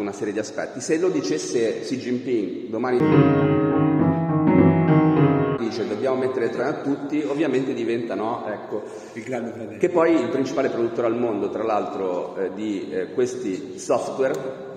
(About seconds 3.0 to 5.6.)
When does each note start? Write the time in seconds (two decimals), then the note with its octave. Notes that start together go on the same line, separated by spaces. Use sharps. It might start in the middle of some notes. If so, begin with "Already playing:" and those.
Already playing: D#3 F#3 G#3
3.12 C#3
3.41 D#3
3.71 D#3
3.99 E3
4.29 D#3
4.47 F#3
4.58 E3
4.88 D#3
5.16 C#3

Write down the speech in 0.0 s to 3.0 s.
una serie di aspetti. Se lo dicesse Xi Jinping, domani